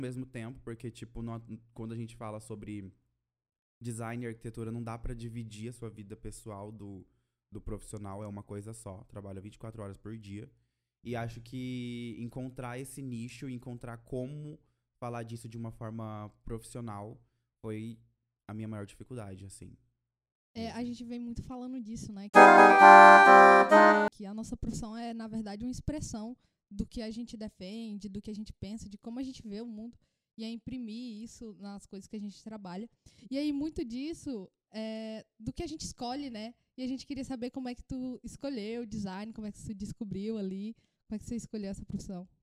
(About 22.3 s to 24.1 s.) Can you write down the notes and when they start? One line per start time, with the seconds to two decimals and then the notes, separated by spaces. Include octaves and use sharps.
22.35 G3 B3 D#4 G#4 G#5
22.46 F4 F5
22.57 G#4 G#5
22.69 G4 G5
22.80 G3 D4 F4
23.25 G3 C4 F4
23.71 G#3 D4 D#4 F4 D#5